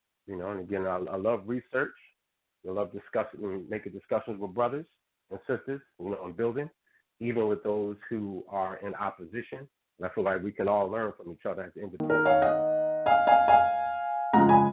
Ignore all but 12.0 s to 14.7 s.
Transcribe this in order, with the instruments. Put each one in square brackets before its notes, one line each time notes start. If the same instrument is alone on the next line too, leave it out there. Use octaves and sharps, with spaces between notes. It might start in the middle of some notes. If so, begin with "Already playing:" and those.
Already playing: [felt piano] D#3 A#3
A#4
C#5 F5
D#5 F#5
F5 G#5
F5 G#5
F5 G#5
C#3 F3 G#3 F#5 A#5
G#5 B5